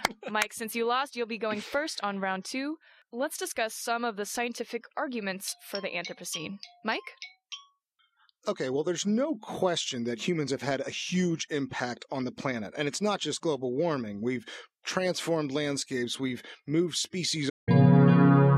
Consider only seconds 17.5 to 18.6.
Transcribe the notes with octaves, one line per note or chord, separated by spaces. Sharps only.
A#2 C#3 F3 B3
A#2 F3 B3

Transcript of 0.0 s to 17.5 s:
Mike, since you lost, you'll be going first on round two. Let's discuss some of the scientific arguments for the Anthropocene. Mike? Okay, well, there's no question that humans have had a huge impact on the planet. And it's not just global warming. We've transformed landscapes. We've moved species